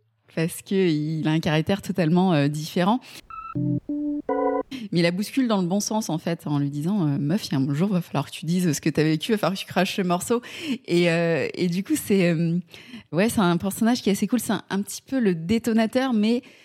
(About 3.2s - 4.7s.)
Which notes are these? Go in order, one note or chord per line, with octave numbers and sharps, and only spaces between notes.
E6
C3 F3 D4
D4
C#4 A4 B4 C5 F#5 B5